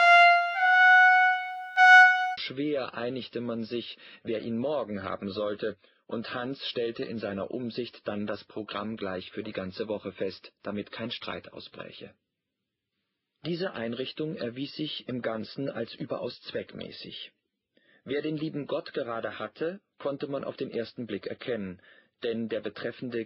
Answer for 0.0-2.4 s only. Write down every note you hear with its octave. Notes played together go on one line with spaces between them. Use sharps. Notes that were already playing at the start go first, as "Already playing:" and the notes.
Already playing: F5
F#5
F#5